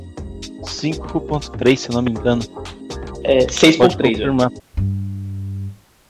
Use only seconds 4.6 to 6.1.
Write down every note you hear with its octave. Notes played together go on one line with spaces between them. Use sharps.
G2